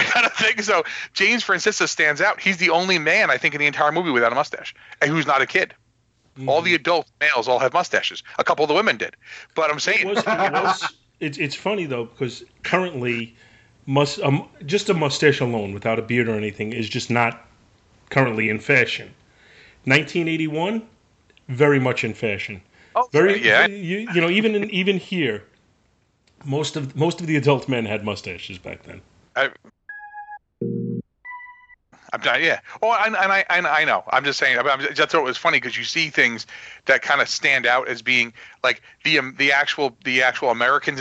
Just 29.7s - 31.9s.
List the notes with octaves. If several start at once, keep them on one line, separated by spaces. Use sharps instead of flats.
G#5
B2 F3 G3 A#3
B5